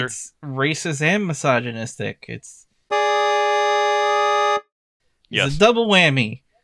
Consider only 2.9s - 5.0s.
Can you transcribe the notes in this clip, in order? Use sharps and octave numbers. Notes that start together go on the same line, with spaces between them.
G#4 D5 D#6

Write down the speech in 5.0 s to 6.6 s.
it's Yes. a double whammy